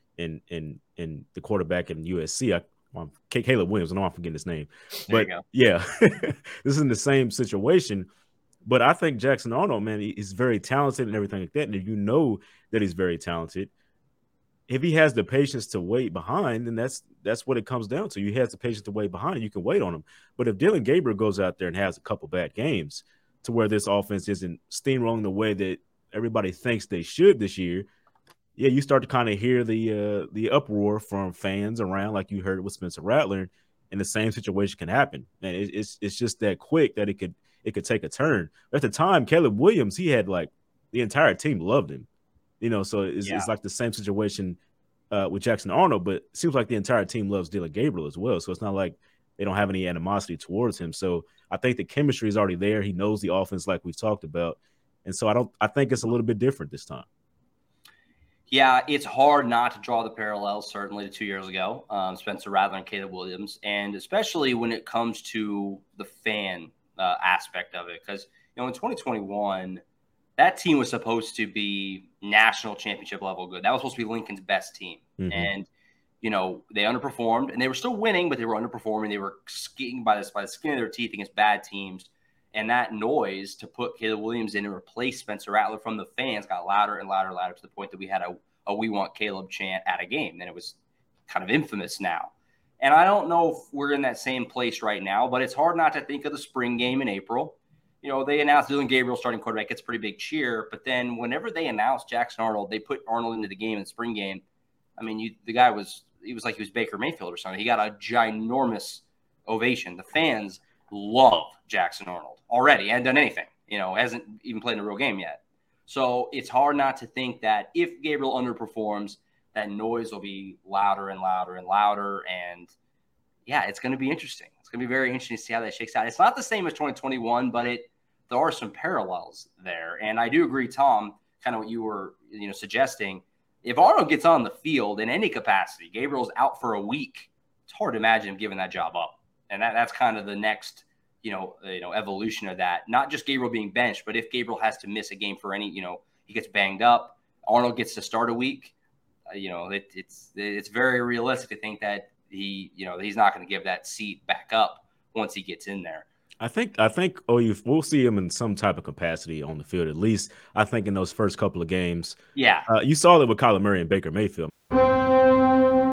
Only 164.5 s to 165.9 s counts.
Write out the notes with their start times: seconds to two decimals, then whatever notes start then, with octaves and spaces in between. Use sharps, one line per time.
164.73 C4